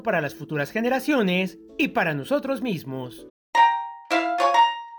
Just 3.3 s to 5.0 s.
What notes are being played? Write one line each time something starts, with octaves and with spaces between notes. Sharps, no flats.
G5 A#5
E4 E5 F5
F4 C#5 G#5
A#5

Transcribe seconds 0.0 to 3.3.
para las futuras generaciones y para nosotros mismos.